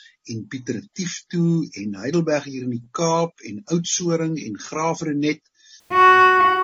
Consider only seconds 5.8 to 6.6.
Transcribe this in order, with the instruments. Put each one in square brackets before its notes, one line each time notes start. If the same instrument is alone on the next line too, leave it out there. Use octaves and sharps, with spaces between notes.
[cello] F#4